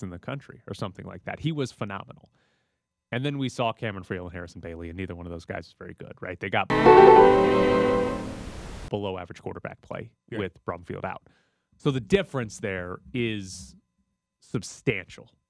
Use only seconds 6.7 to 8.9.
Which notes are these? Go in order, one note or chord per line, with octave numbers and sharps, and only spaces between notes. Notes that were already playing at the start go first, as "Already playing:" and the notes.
Already playing: C3 E3 A3 D#4
F#4 A4
G4
A4
A2 F#3 C4 D#4 G4 B4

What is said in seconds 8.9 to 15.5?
below average quarterback play Yeah. with Brumfield out. So the difference there is substantial